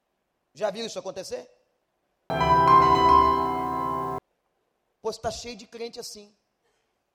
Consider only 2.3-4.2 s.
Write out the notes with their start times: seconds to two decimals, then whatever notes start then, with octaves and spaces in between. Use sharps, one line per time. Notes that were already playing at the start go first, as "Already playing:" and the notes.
Already playing: D2 C3 E3 G5
2.40 B5
2.68 C6
2.82 B5
2.95 B5
3.09 C6